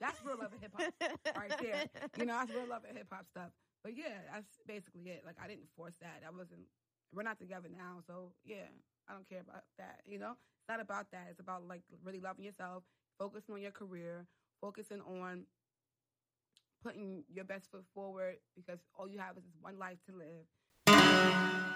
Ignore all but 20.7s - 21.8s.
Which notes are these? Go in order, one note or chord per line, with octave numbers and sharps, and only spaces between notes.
G#3
G2
F#3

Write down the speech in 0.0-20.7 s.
That's real love in hip hop right there. You know, that's real love in hip hop stuff. But yeah, that's basically it. Like I didn't force that. I wasn't. We're not together now, so yeah, I don't care about that. You know, it's not about that. It's about like really loving yourself, focusing on your career, focusing on putting your best foot forward because all you have is this one life to live,